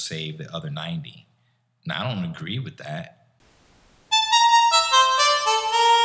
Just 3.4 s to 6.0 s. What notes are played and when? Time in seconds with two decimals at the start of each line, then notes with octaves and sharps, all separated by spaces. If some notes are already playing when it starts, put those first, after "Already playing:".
4.12 A5
4.32 A#5
4.52 A#5
4.72 E5
4.93 C5
5.19 D5
5.47 A4
5.73 A#4